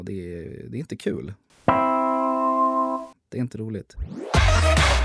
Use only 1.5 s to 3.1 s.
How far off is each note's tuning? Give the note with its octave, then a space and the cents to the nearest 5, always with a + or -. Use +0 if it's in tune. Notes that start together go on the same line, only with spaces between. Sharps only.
C4 +0 E4 -5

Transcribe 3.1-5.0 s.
Det är inte roligt.